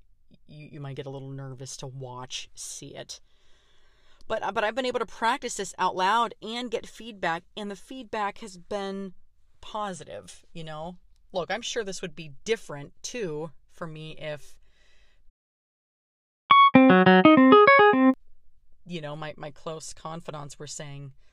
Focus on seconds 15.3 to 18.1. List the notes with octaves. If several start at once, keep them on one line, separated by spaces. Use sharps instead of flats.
C#6
C4
F#3
F#3
D#4
C4
G#4
C#5
G#4
C4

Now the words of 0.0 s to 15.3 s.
you, you might get a little nervous to watch see it but uh, but I've been able to practice this out loud and get feedback and the feedback has been positive you know look I'm sure this would be different too for me if